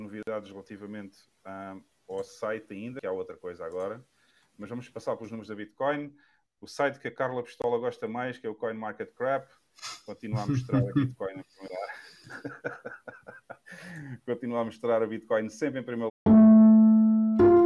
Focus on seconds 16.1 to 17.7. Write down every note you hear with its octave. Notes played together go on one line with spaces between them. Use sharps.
A3
F4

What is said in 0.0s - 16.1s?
novidades relativamente ah, ao site ainda, que há outra coisa agora, mas vamos passar pelos números da Bitcoin. O site que a Carla Pistola gosta mais, que é o CoinMarketCap, continua a mostrar a Bitcoin em primeiro lugar. continua a mostrar a Bitcoin sempre em primeiro